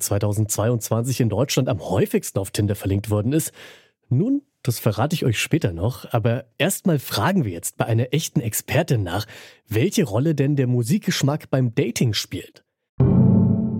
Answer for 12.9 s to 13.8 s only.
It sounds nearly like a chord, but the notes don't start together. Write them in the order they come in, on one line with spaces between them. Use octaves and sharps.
C3 G#2 F#3 A3